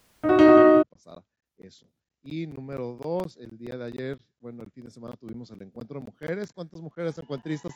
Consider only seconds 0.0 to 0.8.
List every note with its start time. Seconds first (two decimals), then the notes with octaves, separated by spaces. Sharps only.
0.24 D#4
0.29 F#4
0.39 D#4
0.48 F#4
0.57 D#4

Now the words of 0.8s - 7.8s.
pasara eso. Y número dos, el día de ayer, bueno, el fin de semana tuvimos el encuentro de mujeres. ¿Cuántas mujeres encuentristas